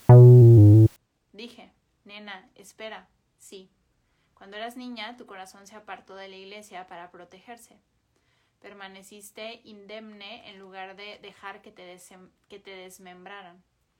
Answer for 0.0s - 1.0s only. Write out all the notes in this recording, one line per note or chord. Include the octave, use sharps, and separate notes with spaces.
B2
A#2
G#2
A2